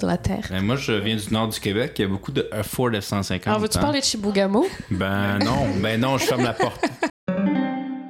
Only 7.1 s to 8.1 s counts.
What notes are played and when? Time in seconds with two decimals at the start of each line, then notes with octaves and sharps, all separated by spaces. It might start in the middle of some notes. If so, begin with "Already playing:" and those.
7.28 F#3
7.37 G3
7.46 D4
7.55 C4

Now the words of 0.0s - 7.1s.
de la Terre. Ben, moi, je viens du nord du Québec. Il y a beaucoup de Ford F-150. Alors, veux-tu hein. parler de Chibougamau? Ben non, ben non, je ferme la porte.